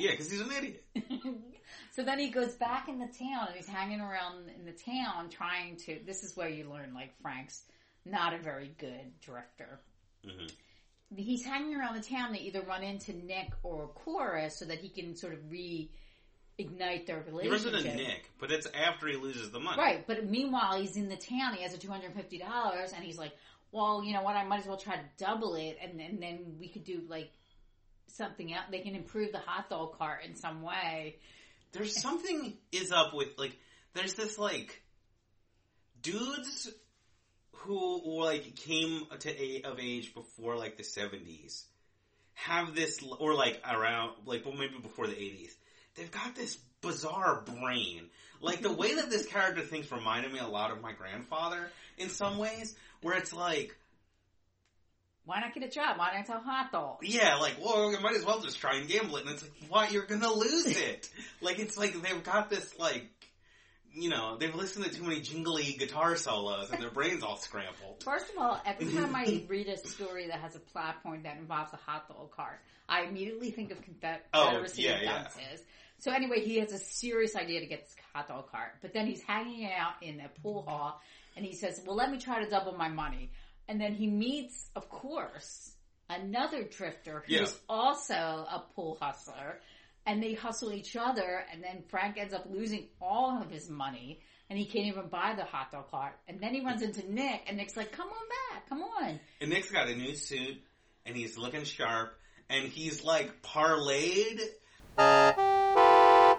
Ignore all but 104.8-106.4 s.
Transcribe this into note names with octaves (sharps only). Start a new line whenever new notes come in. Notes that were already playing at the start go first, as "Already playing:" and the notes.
C#3 G#4 D#5 A5 A#5 F6
G4
F4 G4 A4 B4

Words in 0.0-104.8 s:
yeah, because he's an idiot. So then he goes back in the town and he's hanging around in the town trying to. This is where you learn like Frank's not a very good drifter. Mm-hmm. He's hanging around the town to either run into Nick or Cora so that he can sort of reignite their relationship. He runs into Nick, but it's after he loses the money. Right, but meanwhile he's in the town. He has a two hundred fifty dollars, and he's like, "Well, you know what? I might as well try to double it, and, and then we could do like something else. They can improve the hot dog cart in some way." There's something is up with like there's this like dudes who like came to a, of age before like the 70s have this or like around like well maybe before the 80s they've got this bizarre brain like the way that this character thinks reminded me a lot of my grandfather in some ways where it's like Why not get a job? Why not sell hot dogs? yeah, like, well, you might as well just try and gamble it. And it's like, why? You're gonna lose it. like, it's like they've got this, like, you know, they've listened to too many jingly guitar solos and their brains all scrambled. First of all, every time I read a story that has a plot point that involves a hot dog cart, I immediately think of Oh, Confederacy yeah, of yeah. So anyway, he has a serious idea to get this hot dog cart, but then he's hanging out in a pool hall and he says, well, let me try to double my money. And then he meets, of course, another drifter who's Yeah. also a pool hustler. And they hustle each other, and then Frank ends up losing all of his money, and he can't even buy the hot dog cart. And then he runs into Nick, and Nick's like, "Come on back, come on." And Nick's got a new suit and he's looking sharp and he's like parlayed